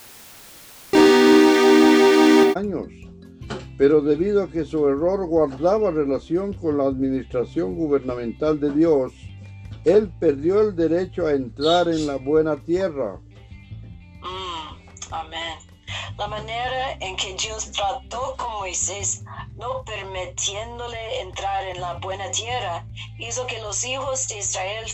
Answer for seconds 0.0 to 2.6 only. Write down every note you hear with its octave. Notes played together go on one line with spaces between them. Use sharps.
B3 D#4 G4